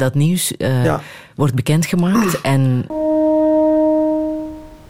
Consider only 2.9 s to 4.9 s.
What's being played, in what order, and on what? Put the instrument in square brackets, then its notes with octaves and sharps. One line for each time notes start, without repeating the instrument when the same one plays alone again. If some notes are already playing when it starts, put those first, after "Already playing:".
Already playing: [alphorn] D#4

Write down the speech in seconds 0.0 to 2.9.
Dat nieuws uh, ja. wordt bekendgemaakt. En...